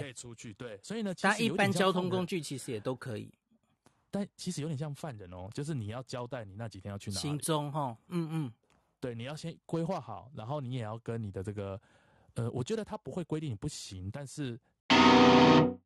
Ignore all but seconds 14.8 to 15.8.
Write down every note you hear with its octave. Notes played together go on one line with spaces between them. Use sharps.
F#2 C3 D#3 B3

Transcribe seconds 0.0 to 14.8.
可以出去，对。所以呢，他一般交通工具其实也都可以，但其实有点像犯人哦，就是你要交代你那几天要去哪里。行踪哈，嗯嗯，对，你要先规划好，然后你也要跟你的这个，呃，我觉得他不会规定你不行，但是